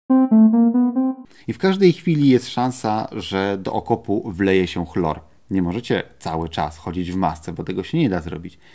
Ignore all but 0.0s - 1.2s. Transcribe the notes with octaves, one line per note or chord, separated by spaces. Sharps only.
C4
A3
A#3
B3
C4